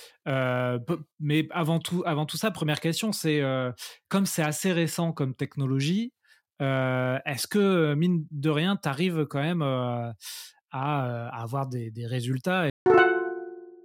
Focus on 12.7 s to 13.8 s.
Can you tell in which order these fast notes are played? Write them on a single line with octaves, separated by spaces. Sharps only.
F#4 A4 F4 F#5